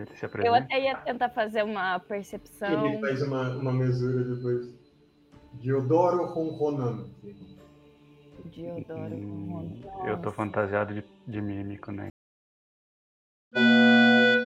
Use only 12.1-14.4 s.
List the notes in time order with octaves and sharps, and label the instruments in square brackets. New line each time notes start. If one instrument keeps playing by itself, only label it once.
[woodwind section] B2 A#3 [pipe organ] B4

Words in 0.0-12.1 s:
Ele se Eu apresenta? até ia tentar fazer uma percepção. Ele faz uma, uma mesura depois. Diodoro Ronronan. Diodoro. Hum, Nossa. eu tô fantasiado de, de mímico, né?